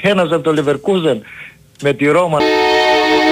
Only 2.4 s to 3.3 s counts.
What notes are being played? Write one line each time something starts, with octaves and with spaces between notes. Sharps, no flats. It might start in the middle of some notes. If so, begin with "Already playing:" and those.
Already playing: D#4 F#4 A4
D#5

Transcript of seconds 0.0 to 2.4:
ένας από το Leverkusen με τη Ρώμα